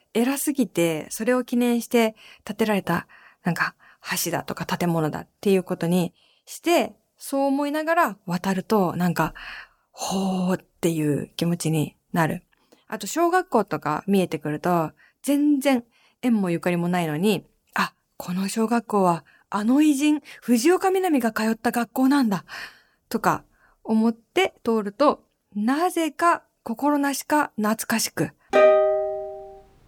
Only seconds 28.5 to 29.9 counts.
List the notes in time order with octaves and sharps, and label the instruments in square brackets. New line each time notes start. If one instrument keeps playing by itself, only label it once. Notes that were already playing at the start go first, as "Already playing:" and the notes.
[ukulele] G4 D#5